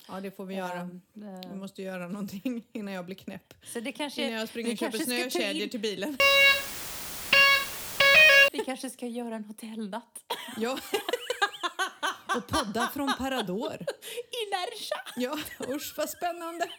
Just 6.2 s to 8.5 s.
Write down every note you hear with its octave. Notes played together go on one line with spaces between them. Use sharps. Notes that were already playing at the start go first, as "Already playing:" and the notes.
Already playing: C#5
C#5
C#5
D#5
C#5